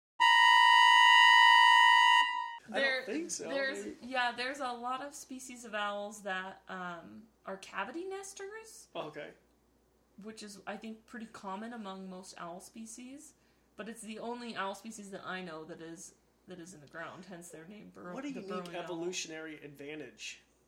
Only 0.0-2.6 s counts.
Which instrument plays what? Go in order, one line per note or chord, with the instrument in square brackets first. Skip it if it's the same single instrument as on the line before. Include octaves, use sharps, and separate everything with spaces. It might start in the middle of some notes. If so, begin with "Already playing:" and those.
[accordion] A#5 B5